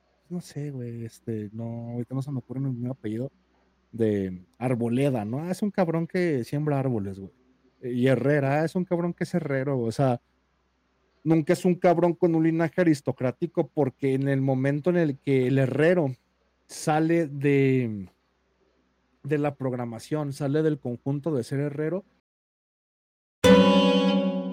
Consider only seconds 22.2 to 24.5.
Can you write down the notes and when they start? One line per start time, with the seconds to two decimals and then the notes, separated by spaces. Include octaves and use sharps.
23.44 F#3 G3 C4 C#4 B4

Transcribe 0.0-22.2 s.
no sé, güey, este, no, ahorita no se me ocurre el mismo apellido de Arboleda, ¿no? Ah, es un cabrón que siembra árboles, güey. Y Herrera es un cabrón que es herrero, o sea, nunca es un cabrón con un linaje aristocrático porque en el momento en el que el herrero sale de, de la programación, sale del conjunto de ser herrero,